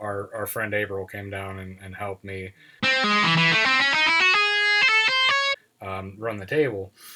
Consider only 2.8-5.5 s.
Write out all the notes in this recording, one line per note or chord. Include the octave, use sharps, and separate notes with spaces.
C4
G#3
E3
E3
A3
C4
C#4
D#4
E4
F#4
G#4
C5
A4
C5
C#5